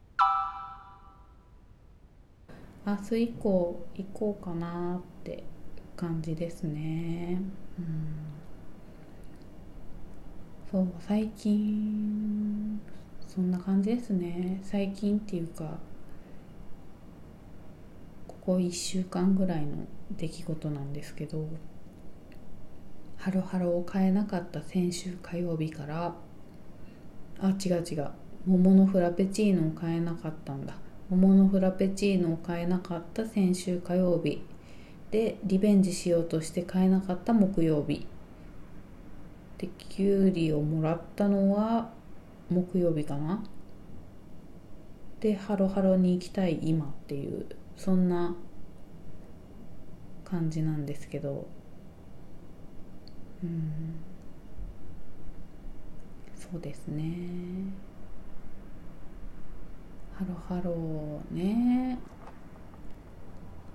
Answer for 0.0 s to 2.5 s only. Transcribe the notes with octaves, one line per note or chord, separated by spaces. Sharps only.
G5 B5 D6 E6